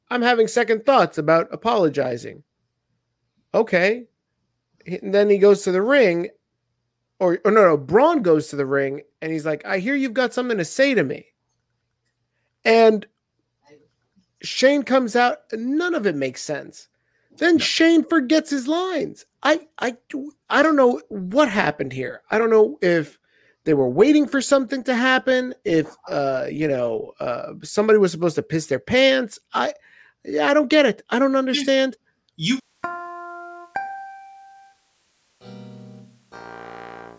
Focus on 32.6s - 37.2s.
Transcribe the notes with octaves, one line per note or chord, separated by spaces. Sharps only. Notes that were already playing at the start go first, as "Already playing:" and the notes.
F4
G5
B2 G3 A#3
A#1 G4 A#4 C5 D#5 G5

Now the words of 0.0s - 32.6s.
I'm having second thoughts about apologizing. Okay. And then he goes to the ring, or, or no, no, Braun goes to the ring and he's like, I hear you've got something to say to me. And Shane comes out, none of it makes sense. Then Shane forgets his lines. I I I don't know what happened here. I don't know if they were waiting for something to happen, if uh you know uh somebody was supposed to piss their pants. I yeah, I don't get it. I don't understand. You've